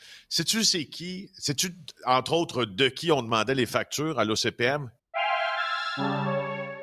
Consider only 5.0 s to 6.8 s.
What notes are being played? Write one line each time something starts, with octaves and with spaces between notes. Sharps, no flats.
E5 F5 G5 G#5 C6 F6
E6 F6 G#6 A6
C#3 G3 A5
C#5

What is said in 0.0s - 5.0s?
Sais-tu c'est qui? Sais-tu, entre autres, de qui on demandait les factures à l'OCPM?